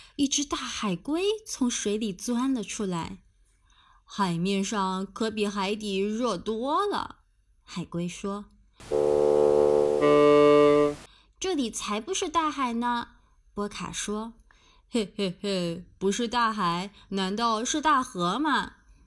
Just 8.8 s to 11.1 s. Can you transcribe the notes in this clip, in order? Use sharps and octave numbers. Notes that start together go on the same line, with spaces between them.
D2
D3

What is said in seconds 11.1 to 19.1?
：“这里才不是大海呢。”波卡说：“嘿嘿嘿，不是大海，难道是大河吗？”